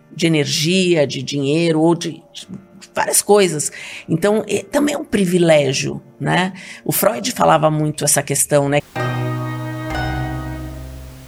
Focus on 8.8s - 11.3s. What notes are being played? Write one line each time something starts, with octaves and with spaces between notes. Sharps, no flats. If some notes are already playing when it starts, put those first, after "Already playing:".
B2 C4 D#4 F#4 D#5 A#6
C2 C3 C4 F#5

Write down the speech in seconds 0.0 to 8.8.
de energia, de dinheiro ou de, de várias coisas. Então, é, também é um privilégio, né? O Freud falava muito essa questão, né?